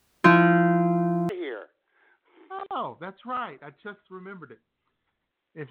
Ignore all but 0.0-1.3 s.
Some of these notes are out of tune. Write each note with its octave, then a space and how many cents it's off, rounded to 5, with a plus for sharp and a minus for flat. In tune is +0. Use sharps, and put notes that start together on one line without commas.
F3 -20 E4 -20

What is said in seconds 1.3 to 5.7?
of here. Oh, that's right. I just remembered it. If